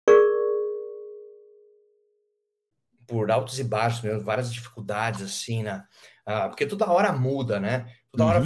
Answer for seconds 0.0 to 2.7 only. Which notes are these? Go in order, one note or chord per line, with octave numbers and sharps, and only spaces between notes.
G#4 A#4 D5 C#6